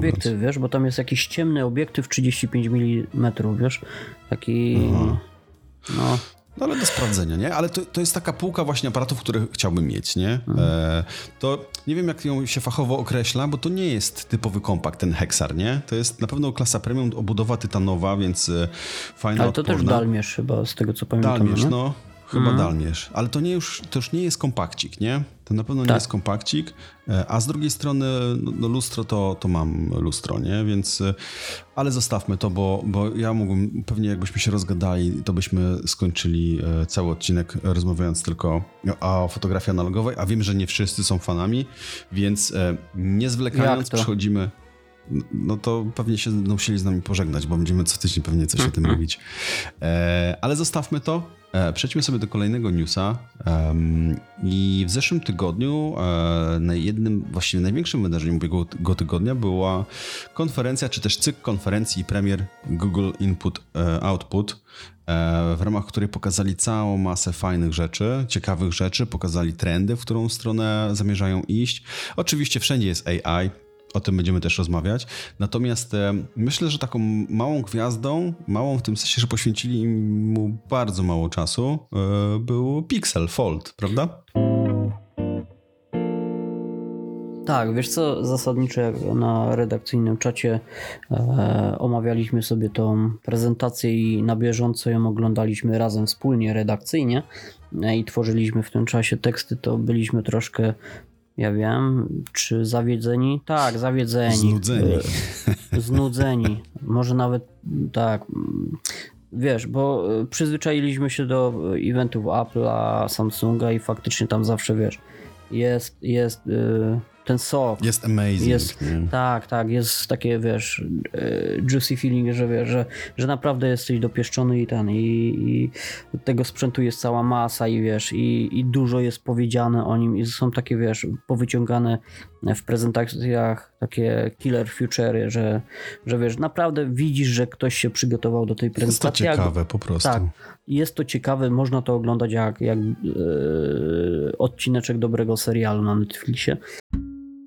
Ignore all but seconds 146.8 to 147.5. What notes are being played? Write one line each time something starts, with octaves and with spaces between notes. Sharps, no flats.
C#4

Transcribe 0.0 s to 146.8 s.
obiektyw, wiesz, bo tam jest jakiś ciemny obiektyw 35 mm, wiesz, taki, no, No ale do sprawdzenia, nie? Ale to, to jest taka półka właśnie aparatów, które chciałbym mieć, nie? Mhm. E, to nie wiem, jak ją się fachowo określa, bo to nie jest typowy kompakt, ten Hexar, nie? To jest na pewno klasa premium, obudowa tytanowa, więc e, fajna, ale to też odporna. Dalmierz chyba, z tego co pamiętam, Dalmierz, no. Chyba Dalmierz. Ale to, nie już, to już nie jest kompakcik, nie? To na pewno nie Tak. jest kompakcik. E, A z drugiej strony no, no lustro to, to mam lustro, nie? Więc... e, Ale zostawmy to, bo, bo ja mógłbym... Pewnie jakbyśmy się rozgadali, to byśmy skończyli e, cały odcinek rozmawiając tylko o fotografii analogowej, a wiem, że nie wszyscy są fanami, więc nie zwlekając przechodzimy... No to pewnie się będą musieli z nami pożegnać, bo będziemy co tydzień pewnie coś o tym mówić. E, ale zostawmy to. E, przejdźmy sobie do kolejnego newsa. I w zeszłym tygodniu e, na jednym, właściwie największym wydarzeniem ubiegłego tygodnia była konferencja, czy też cykl konferencji premier Google Input e, Output, w ramach której pokazali całą masę fajnych rzeczy, ciekawych rzeczy, pokazali trendy, w którą stronę zamierzają iść. Oczywiście wszędzie jest AI, o tym będziemy też rozmawiać. Natomiast e, myślę, że taką małą gwiazdą, małą w tym sensie, że poświęcili mu bardzo mało czasu, e, był Pixel Fold, prawda? Tak, wiesz co, zasadniczo na redakcyjnym czacie e, omawialiśmy sobie tą prezentację i na bieżąco ją oglądaliśmy razem wspólnie redakcyjnie e, i tworzyliśmy w tym czasie teksty, to byliśmy troszkę, ja wiem, czy zawiedzeni? Tak, zawiedzeni. Znudzeni. Znudzeni. Może nawet tak. Wiesz, bo e, przyzwyczailiśmy się do eventów Apple'a, Samsunga i faktycznie tam zawsze, wiesz, jest, jest e, ten sok. Jest amazing. Jest, nie? tak, tak, jest takie, wiesz, e, juicy feeling, że wiesz, że, że naprawdę jesteś dopieszczony i ten, i, i tego sprzętu jest cała masa i wiesz, i, i dużo jest powiedziane o nim i są takie, wiesz, powyciągane w prezentacjach takie killer future, że, że wiesz, naprawdę widzisz, że ktoś się przygotował do tej Jest to prezentacji. ciekawe po prostu. tak, jest to ciekawe, można to oglądać jak, jak e, odcineczek dobrego serialu na Netflixie.